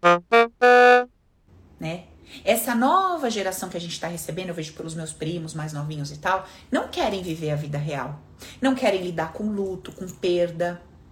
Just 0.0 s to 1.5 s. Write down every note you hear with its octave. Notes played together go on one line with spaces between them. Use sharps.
F3
A#3
B3